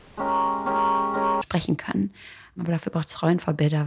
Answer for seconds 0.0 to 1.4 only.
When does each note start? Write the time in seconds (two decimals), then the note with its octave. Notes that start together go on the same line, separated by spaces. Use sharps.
0.17 G#3 C#4 G4 A#4
0.66 G#3 C#4 G4 A#4
1.14 G#3 C#4 G4 A#4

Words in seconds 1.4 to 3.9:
sprechen können. Aber dafür braucht es Rollenvorbilder,